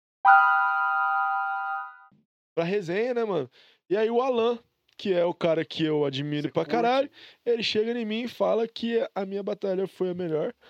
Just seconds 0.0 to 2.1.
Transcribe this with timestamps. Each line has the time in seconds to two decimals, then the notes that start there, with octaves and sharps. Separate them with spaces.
0.25 G5 B5 D#6 F6 F#6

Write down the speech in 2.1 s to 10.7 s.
pra resenha, né, mano? E aí o Alan, que é o cara que eu admiro Você pra curte? caralho, ele chega em mim e fala que a minha batalha foi a melhor